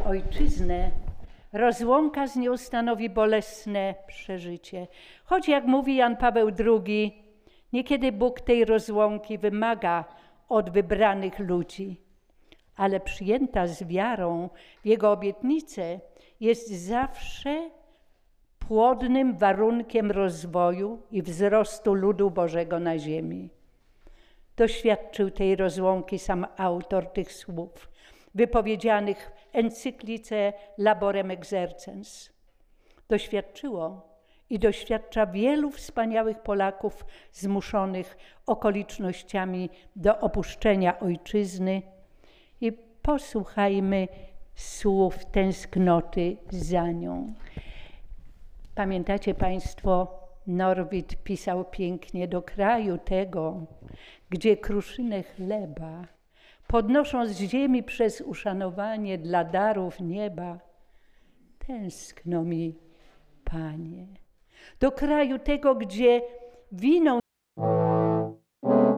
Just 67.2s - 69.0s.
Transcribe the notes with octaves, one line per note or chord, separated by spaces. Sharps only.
A2 E3
C3 G#3 A3 B3 C#4